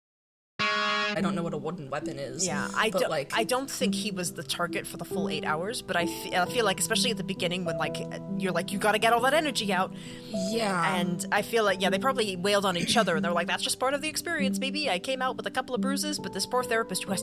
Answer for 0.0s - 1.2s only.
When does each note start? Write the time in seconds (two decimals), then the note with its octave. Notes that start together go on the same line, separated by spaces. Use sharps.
0.60 G#3 C#6 F6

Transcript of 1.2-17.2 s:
I don't know what a wooden weapon is. yeah i but don't like i don't think he was the target for the full eight hours but I fe- I feel like especially at the beginning when like you're like you got to get all that energy out yeah, And I feel like, yeah, they probably wailed on each other and they're like, that's just part of the experience. Maybe I came out with a couple of bruises, but this poor therapist who has